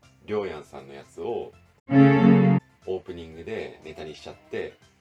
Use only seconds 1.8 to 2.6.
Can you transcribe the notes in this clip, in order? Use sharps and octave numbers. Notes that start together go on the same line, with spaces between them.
C#3 A3 C#4 A4
C#3 F#3 A#3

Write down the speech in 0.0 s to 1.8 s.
りょうやんさんのやつを